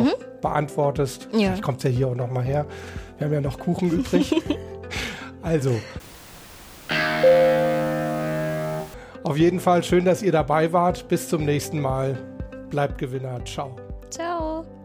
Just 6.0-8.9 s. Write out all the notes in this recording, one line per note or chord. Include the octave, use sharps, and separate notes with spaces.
D#2
C5